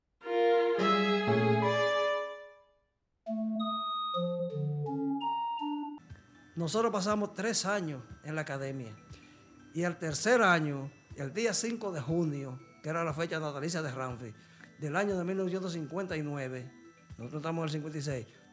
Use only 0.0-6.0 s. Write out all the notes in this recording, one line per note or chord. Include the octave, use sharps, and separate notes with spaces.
F4 A#4
F#3 G3 G#4 E5
A#2 A3 C#4 G#5
D5 B5
A3
D#6
F3
D3
C#4
A#5
D4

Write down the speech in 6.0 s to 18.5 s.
Nosotros pasamos tres años en la academia y el tercer año, el día 5 de junio, que era la fecha natalicia de Ramfi, del año de 1959, nosotros estamos en el 56,